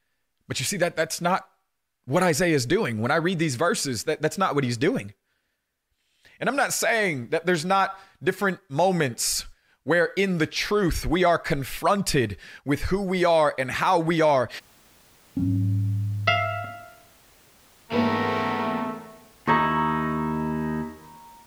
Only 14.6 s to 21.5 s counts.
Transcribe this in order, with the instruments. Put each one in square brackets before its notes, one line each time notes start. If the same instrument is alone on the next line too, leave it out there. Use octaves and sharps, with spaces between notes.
[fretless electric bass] G#2 F#3 C#4
[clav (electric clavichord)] E5 F5
[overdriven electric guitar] E2 C#3 [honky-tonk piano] G#2 A#3 B4 [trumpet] A3 [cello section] A#4
[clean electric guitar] D#2 D#4 E4 [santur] A#5 C#6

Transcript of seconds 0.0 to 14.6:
But you see that that's not what Isaiah is doing. When I read these verses, that, that's not what he's doing. And I'm not saying that there's not different moments where in the truth we are confronted with who we are and how we are,